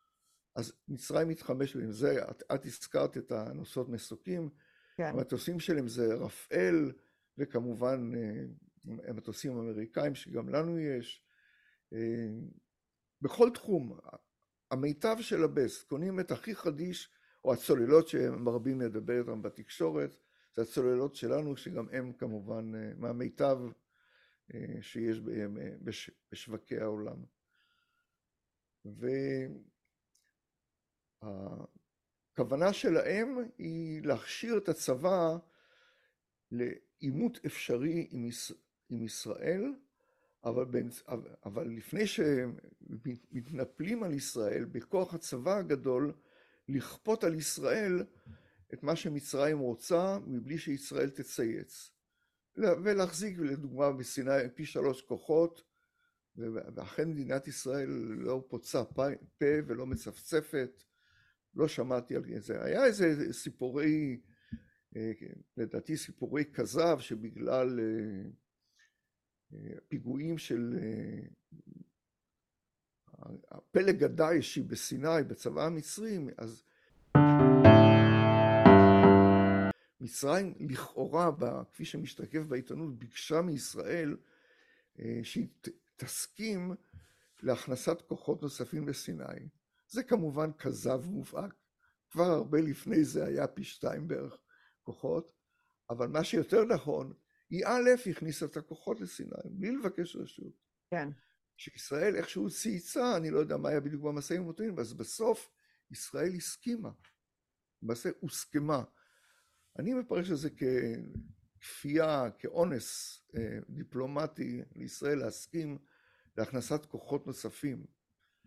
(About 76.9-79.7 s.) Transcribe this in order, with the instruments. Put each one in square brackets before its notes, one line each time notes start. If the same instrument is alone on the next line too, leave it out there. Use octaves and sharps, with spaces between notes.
[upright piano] D3
C3
A2
G2
G2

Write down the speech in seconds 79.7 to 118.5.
מצרים לכאורה, כפי שמשתקף בעיתונות, ביקשה מישראל שהיא תסכים להכנסת כוחות נוספים לסיני. זה כמובן כזב מובהק. כבר הרבה לפני זה היה פי שתיים בערך כוחות, אבל מה שיותר נכון, היא א', הכניסה את הכוחות לסיני, בלי לבקש רשות. כן. שישראל איכשהו צייצה, אני לא יודע מה היה בדיוק במשאים ומתנים, אז בסוף ישראל הסכימה. למעשה הוסכמה. אני מפרש את זה ככפייה, כאונס אה, דיפלומטי לישראל להסכים להכנסת כוחות נוספים.